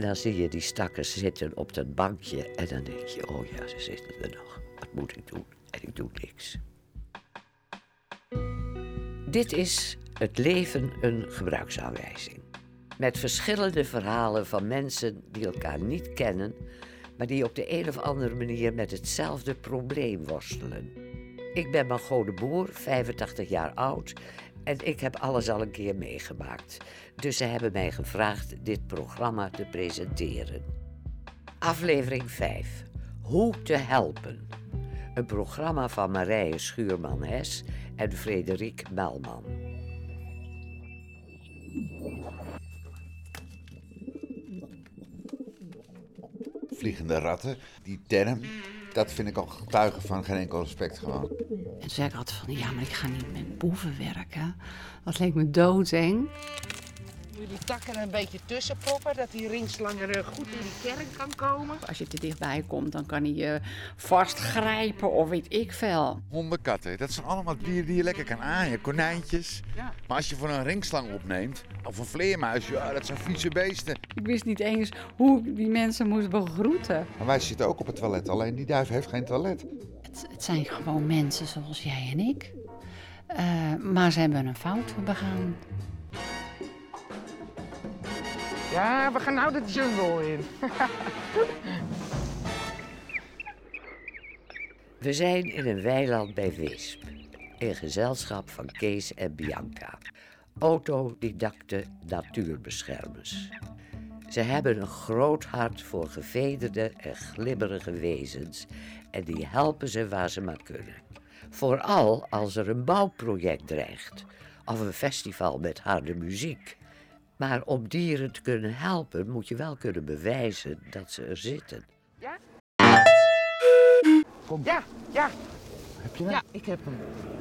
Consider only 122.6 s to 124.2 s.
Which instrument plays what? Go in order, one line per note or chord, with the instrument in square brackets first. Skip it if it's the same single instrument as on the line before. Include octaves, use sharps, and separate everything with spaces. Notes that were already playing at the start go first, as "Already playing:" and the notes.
[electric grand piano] G2 A#2
G5 A6
E5
[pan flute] B4
D#4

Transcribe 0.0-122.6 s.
dan zie je die stakkers zitten op dat bankje en dan denk je, oh ja, ze zitten er nog. Wat moet ik doen? En ik doe niks. Dit is Het leven een gebruiksaanwijzing. Met verschillende verhalen van mensen die elkaar niet kennen, maar die op de een of andere manier met hetzelfde probleem worstelen. Ik ben Margot de Boer, 85 jaar oud en ik heb alles al een keer meegemaakt. Dus ze hebben mij gevraagd dit programma te presenteren. Aflevering 5. Hoe te helpen. Een programma van Marije Schuurman-Hes en Frederik Melman. Vliegende ratten, die term, dat vind ik al getuigen van geen enkel respect gewoon. En toen zei ik altijd van, ja, maar ik ga niet met boeven werken. Dat leek me doodeng die takken er een beetje tussen proppen, dat die ringslanger goed in die kern kan komen. Als je te dichtbij komt, dan kan hij je vastgrijpen of weet ik veel. Honden, katten, dat zijn allemaal dieren die je lekker kan aaien. Konijntjes. Ja. Maar als je voor een ringslang opneemt, of een vleermuis, ja, dat zijn vieze beesten. Ik wist niet eens hoe ik die mensen moest begroeten. Maar wij zitten ook op het toilet, alleen die duif heeft geen toilet. Het, het zijn gewoon mensen zoals jij en ik. Uh, maar ze hebben een fout begaan. Ja, we gaan nou de jungle in. we zijn in een weiland bij Wisp. In gezelschap van Kees en Bianca. Autodidacte natuurbeschermers. Ze hebben een groot hart voor gevederde en glibberige wezens en die helpen ze waar ze maar kunnen. Vooral als er een bouwproject dreigt of een festival met harde muziek. Maar om dieren te kunnen helpen, moet je wel kunnen bewijzen dat ze er zitten. Ja?